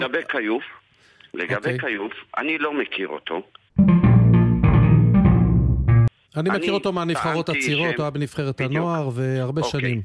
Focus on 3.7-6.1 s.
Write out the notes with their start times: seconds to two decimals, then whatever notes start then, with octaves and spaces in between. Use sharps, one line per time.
3.79 G3
3.88 F3
4.03 A#1 A#2 G3
4.33 F3
4.63 A#1 A#2 D#3
4.73 F3
4.83 D#3
5.14 G3
5.24 C2 A#2 F3
5.88 A#2